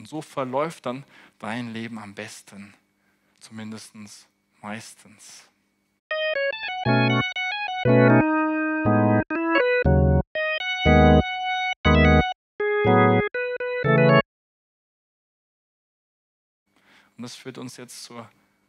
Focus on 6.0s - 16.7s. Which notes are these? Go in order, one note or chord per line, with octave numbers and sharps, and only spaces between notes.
D#5
C#5
A5
G#5
F#5
B2 A3 C#4 G#5
F#5
F#5
G#5
F#5
B2 A3 C#4 B4
D#4
A2 G#3 B3
D#4
E4
C#5
B4
D#2 C#3 F#3
D#5
F#5
D#2 D#3 G#3 B3
D#2 D#3 G#3 B3 F#5
E5
F#5
G#4
A2 F#3 B3
B4
B4
C#3 E3 A3 A4
B4
C#5